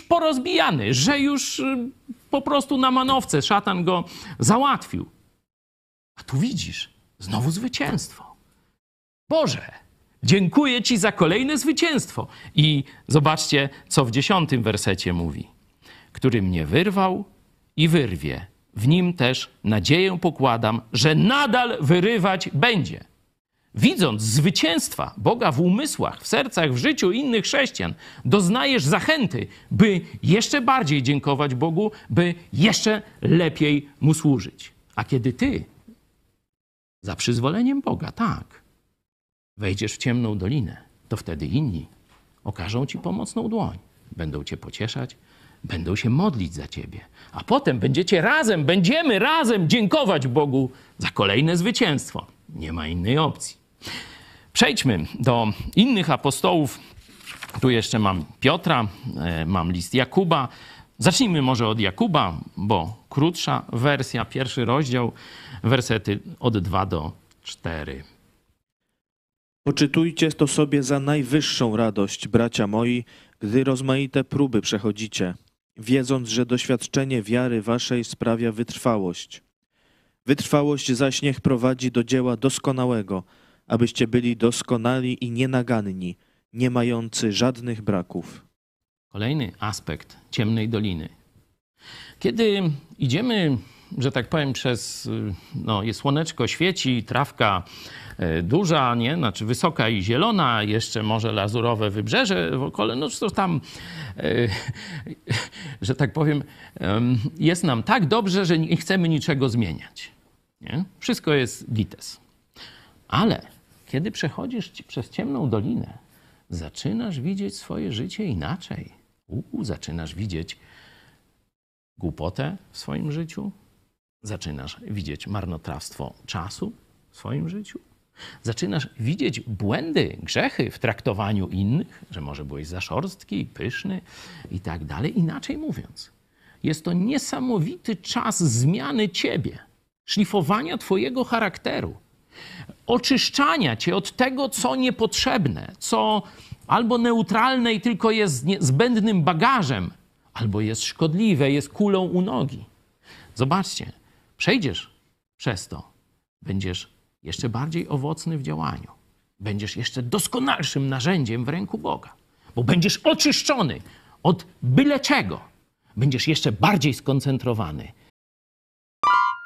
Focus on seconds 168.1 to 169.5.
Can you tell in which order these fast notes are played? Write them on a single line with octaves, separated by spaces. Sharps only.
D6 B5 F6 C6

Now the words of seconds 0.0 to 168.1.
porozbijany, że już y, po prostu na manowce szatan go załatwił. A tu widzisz, znowu zwycięstwo. Boże, dziękuję Ci za kolejne zwycięstwo. I zobaczcie, co w dziesiątym wersecie mówi. Który mnie wyrwał i wyrwie w nim też nadzieję pokładam, że nadal wyrywać będzie. Widząc zwycięstwa Boga w umysłach, w sercach, w życiu innych chrześcijan, doznajesz zachęty, by jeszcze bardziej dziękować Bogu, by jeszcze lepiej Mu służyć. A kiedy ty, za przyzwoleniem Boga, tak, wejdziesz w ciemną dolinę, to wtedy inni okażą ci pomocną dłoń, będą cię pocieszać, będą się modlić za ciebie. A potem będziecie razem, będziemy razem dziękować Bogu za kolejne zwycięstwo. Nie ma innej opcji. Przejdźmy do innych apostołów. Tu jeszcze mam Piotra, e, mam list Jakuba. Zacznijmy może od Jakuba, bo krótsza wersja, pierwszy rozdział, wersety od 2 do 4. Poczytujcie to sobie za najwyższą radość, bracia moi, gdy rozmaite próby przechodzicie, wiedząc, że doświadczenie wiary waszej sprawia wytrwałość. Wytrwałość zaś niech prowadzi do dzieła doskonałego, abyście byli doskonali i nienaganni, nie mający żadnych braków. Kolejny aspekt ciemnej doliny. Kiedy idziemy, że tak powiem, przez, no, jest słoneczko, świeci, trawka e, duża, nie? Znaczy wysoka i zielona, jeszcze może lazurowe wybrzeże w okole, no to tam, e, że tak powiem, em, jest nam tak dobrze, że nie chcemy niczego zmieniać. Nie? Wszystko jest gites. Ale kiedy przechodzisz przez ciemną dolinę, zaczynasz widzieć swoje życie inaczej. Uu, zaczynasz widzieć głupotę w swoim życiu, zaczynasz widzieć marnotrawstwo czasu w swoim życiu, zaczynasz widzieć błędy, grzechy w traktowaniu innych, że może byłeś za szorstki, pyszny i tak dalej. Inaczej mówiąc, jest to niesamowity czas zmiany ciebie, szlifowania twojego charakteru, oczyszczania cię od tego, co niepotrzebne, co albo neutralne i tylko jest zbędnym bagażem, albo jest szkodliwe, jest kulą u nogi. Zobaczcie, przejdziesz przez to, będziesz jeszcze bardziej owocny w działaniu. Będziesz jeszcze doskonalszym narzędziem w ręku Boga, bo będziesz oczyszczony od byle czego. Będziesz jeszcze bardziej skoncentrowany